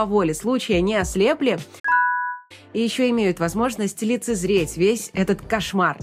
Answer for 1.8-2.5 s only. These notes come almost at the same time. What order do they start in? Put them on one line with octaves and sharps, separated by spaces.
G#6 B5 F#6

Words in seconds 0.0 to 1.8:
воле случая не ослепли